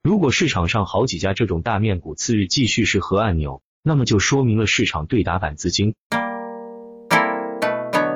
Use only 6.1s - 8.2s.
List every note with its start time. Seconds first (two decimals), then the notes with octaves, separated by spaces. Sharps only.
6.12 G3 A#3
7.11 G3 A#3 C4 E4 A4 A#4
7.62 B2 A3 B4
7.93 B2 D3 F#3 B3 C#5